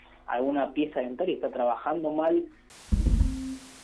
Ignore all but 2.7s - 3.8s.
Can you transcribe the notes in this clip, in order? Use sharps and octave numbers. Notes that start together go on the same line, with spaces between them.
G3
D#4
C4
B3
C4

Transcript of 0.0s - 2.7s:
alguna pieza dental y está trabajando mal